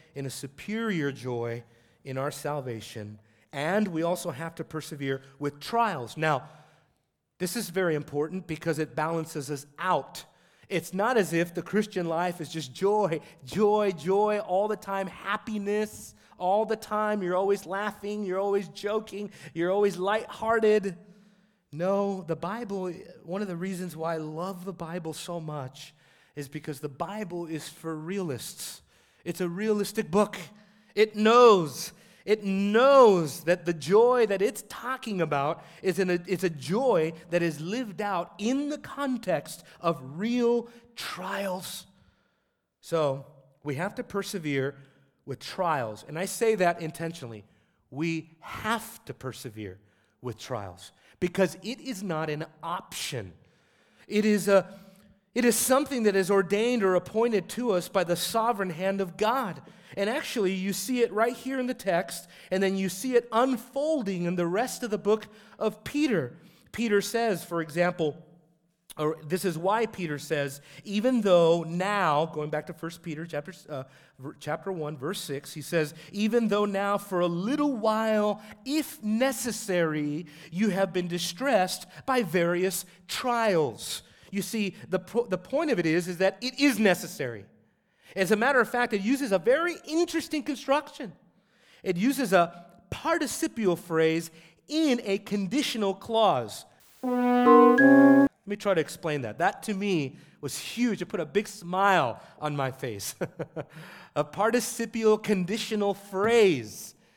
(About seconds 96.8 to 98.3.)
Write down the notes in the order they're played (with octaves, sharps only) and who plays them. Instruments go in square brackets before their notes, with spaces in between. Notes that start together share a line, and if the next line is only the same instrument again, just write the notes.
[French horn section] B3
[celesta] D4 A#4 C6
[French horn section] C3 C4 [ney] C#4 [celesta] G#6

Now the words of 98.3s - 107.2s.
Let me try to explain that. That to me was huge. It put a big smile on my face. a participial conditional phrase.